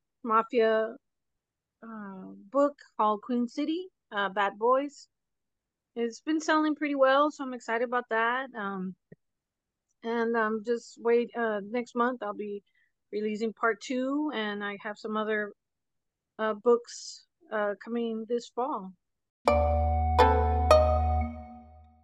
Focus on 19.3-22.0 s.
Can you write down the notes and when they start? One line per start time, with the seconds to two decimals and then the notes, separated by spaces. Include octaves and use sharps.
19.48 D#2 D5 F#5
20.19 C4 A4 B4
20.71 D#5